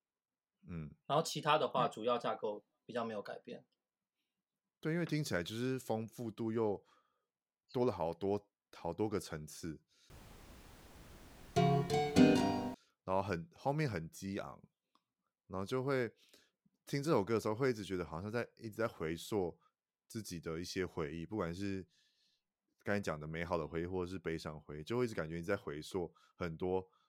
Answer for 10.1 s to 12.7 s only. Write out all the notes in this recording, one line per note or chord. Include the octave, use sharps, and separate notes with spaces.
C#3 F3 F#4
D3 F#5
D#3 G3 B3 C4 D4
G2 B2 A#5